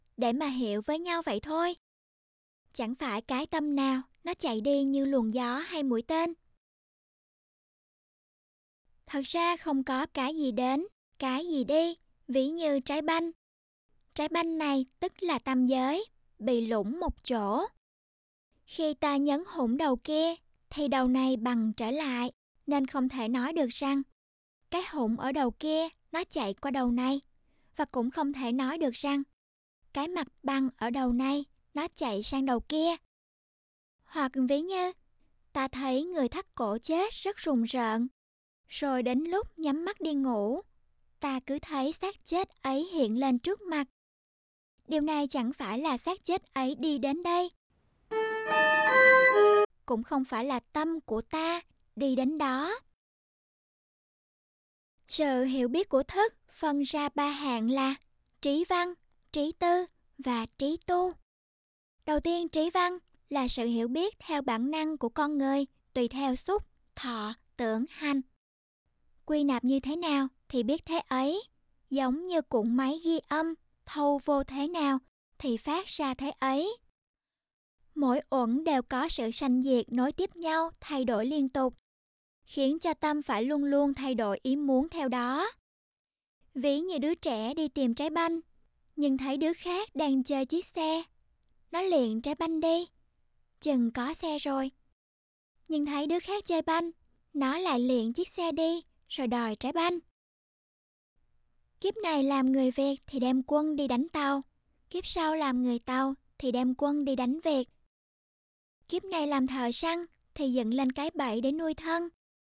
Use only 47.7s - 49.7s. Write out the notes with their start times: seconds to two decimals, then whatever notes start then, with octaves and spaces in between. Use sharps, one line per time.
48.12 A4
48.47 D#5 A5
48.89 C5 B6
49.33 G#4 D#5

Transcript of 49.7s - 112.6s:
cũng không phải là tâm của ta đi đến đó. Sự hiểu biết của thức phân ra ba hạng là trí văn, trí tư và trí tu. Đầu tiên trí văn là sự hiểu biết theo bản năng của con người, tùy theo xúc, thọ, tưởng, hành. Quy nạp như thế nào thì biết thế ấy, giống như cuộn máy ghi âm, thâu vô thế nào thì phát ra thế ấy. Mỗi uẩn đều có sự sanh diệt nối tiếp nhau, thay đổi liên tục, khiến cho tâm phải luôn luôn thay đổi ý muốn theo đó. Ví như đứa trẻ đi tìm trái banh, nhưng thấy đứa khác đang chơi chiếc xe. Nó liền trái banh đi, chừng có xe rồi. Nhưng thấy đứa khác chơi banh, nó lại liền chiếc xe đi, rồi đòi trái banh. Kiếp này làm người Việt thì đem quân đi đánh tàu, kiếp sau làm người tàu thì đem quân đi đánh Việt. Kiếp này làm thợ săn thì dựng lên cái bẫy để nuôi thân.